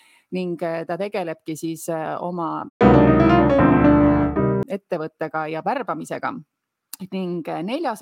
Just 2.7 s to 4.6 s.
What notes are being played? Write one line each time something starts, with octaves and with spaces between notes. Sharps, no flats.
C#2 C3 D#3 F#3 B3
D4
D#4
E4
F4
D4
C#4
E1 D2 D3 F3 C4
C4
D4
C3 D#3 G3 D#4